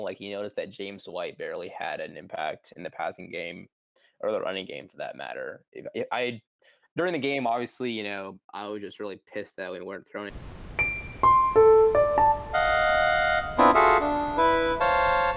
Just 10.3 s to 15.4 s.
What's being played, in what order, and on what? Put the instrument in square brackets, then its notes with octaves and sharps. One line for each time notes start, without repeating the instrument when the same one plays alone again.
[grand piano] D7
C6
A4
D5
A5
[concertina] D#5 F5 F#5
B3 C4 D4 E4 F4
F4 F#4 G#4 A4 E5 F5
D4
E4 B4
C5 C#5 F5 A5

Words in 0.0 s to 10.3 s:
Like you noticed that James White barely had an impact in the passing game or the running game for that matter. If, if I during the game, obviously, you know, I was just really pissed that we weren't throwing